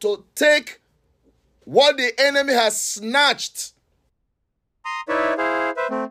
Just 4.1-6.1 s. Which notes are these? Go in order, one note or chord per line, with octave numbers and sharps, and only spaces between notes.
A#5 C6 D#6
D#4 E4 B4 C#5 D5 E5
E4 G#4 C5 F5
B4 C5 E5
A3 C4